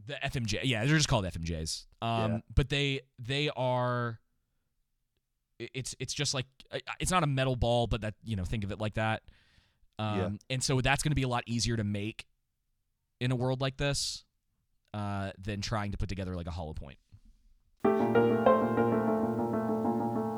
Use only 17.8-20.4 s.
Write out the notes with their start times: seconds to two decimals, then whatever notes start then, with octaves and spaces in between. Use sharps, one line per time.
17.84 A3 G4
18.00 A#2
18.15 A#2 A#4
18.30 A3
18.46 A3 C5
18.61 A#2
18.77 A#2 A#4
18.92 A3
19.07 A3
19.23 A#2
19.39 A#2
19.53 A3
19.69 A3
19.85 A#2
20.00 A#2
20.15 A3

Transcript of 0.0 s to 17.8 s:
the FMJ. Yeah, they're just called FMJs. Um, Yeah. but they they are. It's it's just like uh, it's not a metal ball, but that you know think of it like that. Um, Yeah. and so that's going to be a lot easier to make in a world like this uh, than trying to put together like a hollow point.